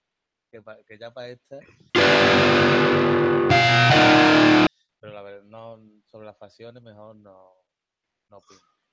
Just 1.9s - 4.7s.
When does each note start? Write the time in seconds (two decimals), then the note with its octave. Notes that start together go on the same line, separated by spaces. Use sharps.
1.96 F4 G4 B4 D5
3.50 B2 F5
3.91 D#4 F4 A#4 D5 D#5 F#5